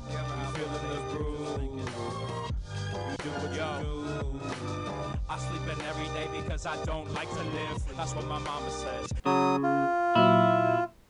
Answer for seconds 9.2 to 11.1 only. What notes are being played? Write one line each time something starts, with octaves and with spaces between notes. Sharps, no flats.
C#3 F#3 D#6
F4
A#2 F#3 E4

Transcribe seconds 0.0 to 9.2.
You feeling the groove. You do what you do. I sleep in every day because I don't like to live. That's what my mama says.